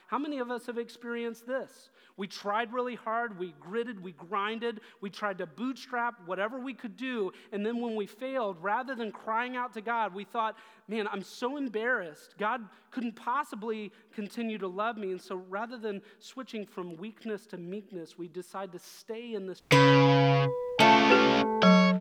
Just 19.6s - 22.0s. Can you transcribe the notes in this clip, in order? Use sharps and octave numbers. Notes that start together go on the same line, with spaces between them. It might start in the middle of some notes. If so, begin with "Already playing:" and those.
C#3 B4
A3 C#4 F4 A5
G4 B4
F#3 C#5